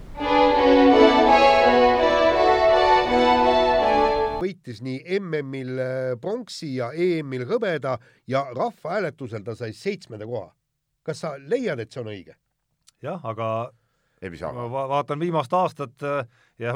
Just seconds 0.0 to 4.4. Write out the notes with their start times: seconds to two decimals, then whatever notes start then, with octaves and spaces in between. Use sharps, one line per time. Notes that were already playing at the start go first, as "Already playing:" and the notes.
0.18 D4 G#4 B4
0.54 C#4 F#4 B4
0.90 B3 E4 A4 D5 F#5
1.26 G#4 C#5 E5 G#5
1.61 B3 F#4 B4
1.97 E4 B4 D5
2.33 F#4 A4 E5
2.70 F#4 B4 D5 F#5 A5
3.05 B3 E4 B4 F#5 A5
3.42 F#4 B4 E5 A5
3.78 A3 D4 A4 D5 G#5